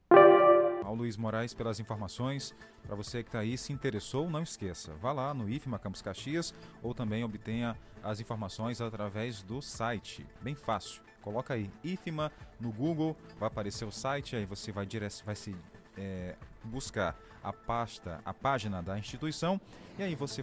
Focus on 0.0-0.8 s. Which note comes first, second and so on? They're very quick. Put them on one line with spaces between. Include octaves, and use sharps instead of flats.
F4 G4 D5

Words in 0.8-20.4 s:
ao Luiz Moraes pelas informações. Para você que está aí, se interessou, não esqueça, vá lá no IFMA Campus Caxias ou também obtenha as informações através do site. Bem fácil. Coloca aí IFMA no Google, vai aparecer o site, aí você vai, dire... vai se é, buscar a pasta, a página da instituição e aí você